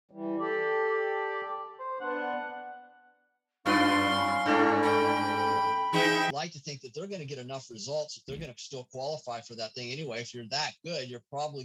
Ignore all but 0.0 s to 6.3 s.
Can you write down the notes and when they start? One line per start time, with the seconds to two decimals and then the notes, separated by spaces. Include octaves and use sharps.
0.11 E3 G3
0.39 G4 A4 D5
0.88 D5
1.80 C5
2.01 B3 D4 F#5
3.66 F#2 B3 D4 F4 F5 C6 C#6
4.09 C#4
4.46 G2 A3 D4
4.83 G5 B5
5.93 E3 D#4 G#4 E5 G5